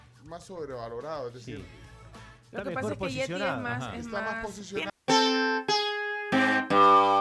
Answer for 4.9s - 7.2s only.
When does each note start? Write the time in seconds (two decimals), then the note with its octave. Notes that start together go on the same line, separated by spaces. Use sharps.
5.08 C4 A4
5.68 G#4
6.32 G#2 C4
6.70 G2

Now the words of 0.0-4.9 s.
más sobrevalorado. Es decir, Sí. Lo Está que pasa es que Yeti es más, es está más más posicionado.